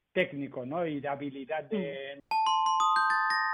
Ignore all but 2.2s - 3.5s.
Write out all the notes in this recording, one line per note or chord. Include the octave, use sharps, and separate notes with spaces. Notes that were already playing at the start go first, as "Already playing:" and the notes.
A5
C6
C6
D#6
G6
A6
A#6